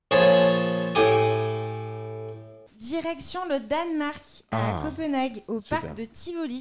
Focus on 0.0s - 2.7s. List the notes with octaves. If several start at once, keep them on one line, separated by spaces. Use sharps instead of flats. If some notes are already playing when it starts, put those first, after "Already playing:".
A#1 F3 G#4 C#5 A5
A2 G4 G#5 D#6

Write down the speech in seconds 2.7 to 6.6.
Direction le Danemark, à Ah, Copenhague, au super. parc de Tivoli.